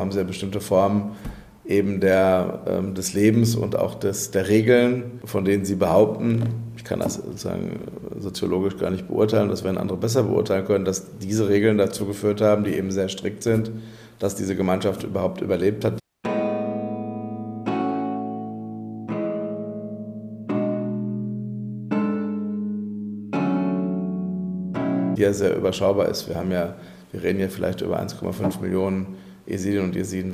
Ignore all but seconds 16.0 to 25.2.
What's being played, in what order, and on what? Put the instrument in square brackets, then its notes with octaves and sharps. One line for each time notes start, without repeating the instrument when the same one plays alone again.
[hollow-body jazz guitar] A2 G#3 B3
A2 E3 A3 C#4 F#4
A2 E3 G#3
B2 G#3 D4 F#4
G#2 G#3 D4 A4
E2 D3 F#3 A3 C#4
B1 A2 F#3 C#4 E4